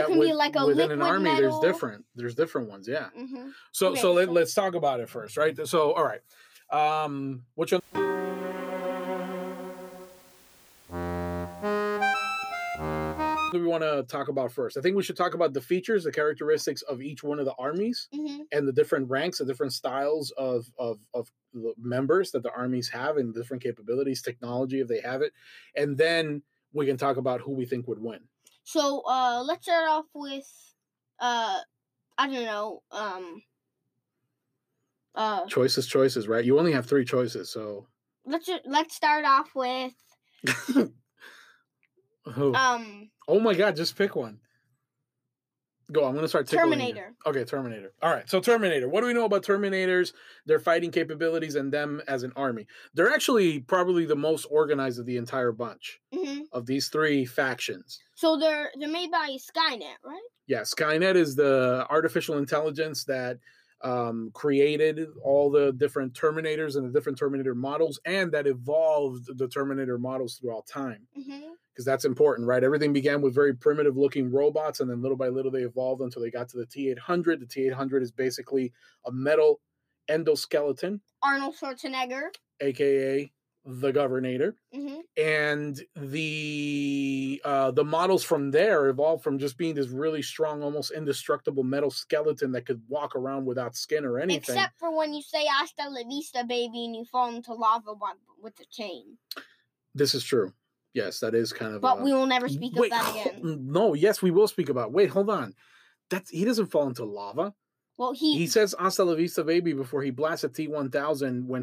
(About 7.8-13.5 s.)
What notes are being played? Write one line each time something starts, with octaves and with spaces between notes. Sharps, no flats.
F#3 C4 D#4 G4
F2
G#3
G5
E6
F5
D#2
D#4
D#6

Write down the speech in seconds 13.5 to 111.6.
do we want to talk about first? I think we should talk about the features, the characteristics of each one of the armies hmm and the different ranks, the different styles of of of the members that the armies have and different capabilities, technology if they have it. And then we can talk about who we think would win. So uh, let's start off with uh, I don't know um. Uh, Choices, choices, right? You only have three choices, so let's let's start off with um oh my god, just pick one. Go, I'm gonna start tickling you. Terminator. Okay, Terminator. All right, so Terminator. What do we know about Terminators, their fighting capabilities, and them as an army? They're actually probably the most organized of the entire bunch hmm of these three factions. So they're they're made by Skynet, right? Yeah, Skynet is the artificial intelligence that um, created all the different Terminators and the different Terminator models, and that evolved the Terminator models throughout time. Because that's important, right? Everything began with very primitive looking robots, and then little by little they evolved until they got to the T 800. The T 800 is basically a metal endoskeleton, Arnold Schwarzenegger. aka the Governator. hmm and the uh, the models from there evolved from just being this really strong, almost indestructible metal skeleton that could walk around without skin or anything. Except for when you say "Hasta la vista, baby" and you fall into lava with the chain. this is true. Yes, that is kind of. But uh, we will never speak wait, of that again. No, yes, we will speak about. Wait, hold on. That's he doesn't fall into lava. Well, he, He says "Hasta la vista, baby" before he blasts a T one thousand when